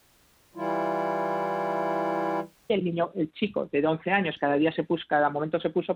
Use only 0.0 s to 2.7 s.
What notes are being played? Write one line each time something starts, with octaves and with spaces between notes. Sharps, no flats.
E3 G3 E4 F4